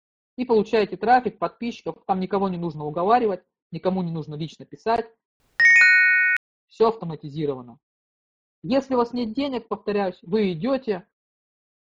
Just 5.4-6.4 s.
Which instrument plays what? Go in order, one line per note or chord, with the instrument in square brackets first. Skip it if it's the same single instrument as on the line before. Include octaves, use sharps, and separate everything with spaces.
[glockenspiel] A#6
C#7
A#6
D#7
F#6